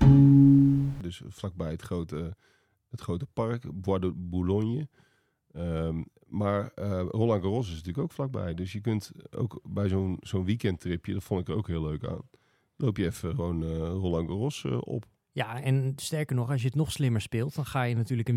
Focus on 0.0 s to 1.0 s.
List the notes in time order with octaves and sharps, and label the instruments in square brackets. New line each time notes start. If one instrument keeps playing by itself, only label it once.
[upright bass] C#3 C#4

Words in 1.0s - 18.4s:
Dus vlakbij het grote, het grote park, Bois de Boulogne. Ehm, maar eh Roland Garros is natuurlijk ook vlakbij. Dus je kunt ook bij zo'n zo'n weekendtripje, dat vond ik er ook heel leuk aan. Loop je even gewoon eh, Roland Garros eh, op. Ja, en sterker nog, als je het nog slimmer speelt, dan ga je natuurlijk een